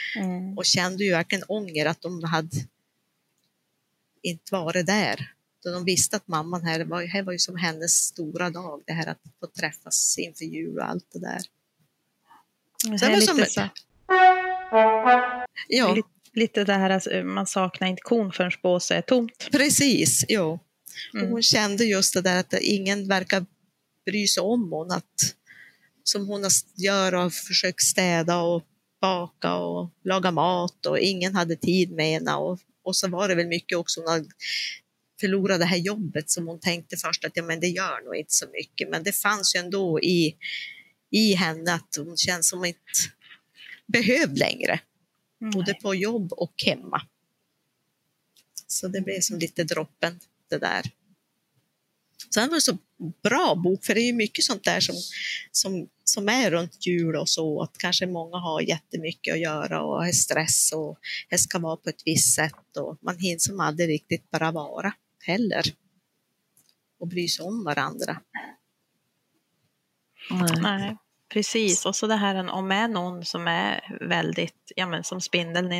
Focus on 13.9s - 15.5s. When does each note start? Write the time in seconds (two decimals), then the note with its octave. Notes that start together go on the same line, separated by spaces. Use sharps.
14.10 F#4
14.72 A3
15.03 B3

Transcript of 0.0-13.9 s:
Mm. och kände ju verkligen ånger att de hade inte varit där. Då de visste att mamman här var, här var ju som hennes stora dag, det här att få träffas inför jul och allt det där. Det Så det är var lite, som- så,